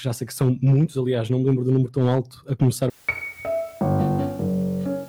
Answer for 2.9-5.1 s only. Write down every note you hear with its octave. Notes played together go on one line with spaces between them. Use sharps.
C#7
E5
G1
G1
C#4
F#1
C#4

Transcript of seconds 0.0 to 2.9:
Já sei que são muitos, aliás, não me lembro do número tão alto a começar